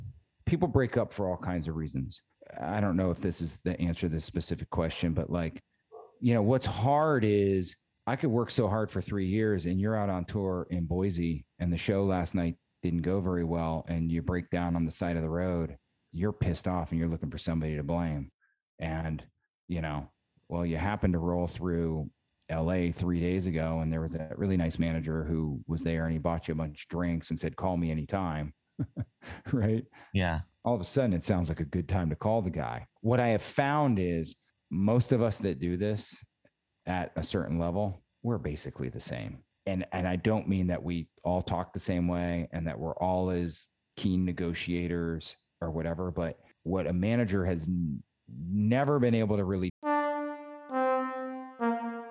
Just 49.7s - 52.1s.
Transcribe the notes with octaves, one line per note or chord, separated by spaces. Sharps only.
D4
C4
A#3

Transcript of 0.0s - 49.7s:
people break up for all kinds of reasons. I don't know if this is the answer to this specific question, but like, you know, what's hard is I could work so hard for three years and you're out on tour in Boise and the show last night didn't go very well and you break down on the side of the road. You're pissed off and you're looking for somebody to blame. And, you know, well, you happen to roll through LA three days ago and there was a really nice manager who was there and he bought you a bunch of drinks and said, call me anytime right? Yeah. All of a sudden, it sounds like a good time to call the guy. What I have found is most of us that do this at a certain level, we're basically the same. And and I don't mean that we all talk the same way and that we're all as keen negotiators or whatever, but what a manager has n- never been able to really